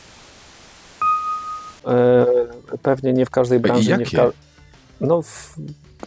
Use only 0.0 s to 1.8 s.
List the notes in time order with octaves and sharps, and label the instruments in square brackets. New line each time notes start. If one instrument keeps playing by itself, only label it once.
[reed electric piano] D#6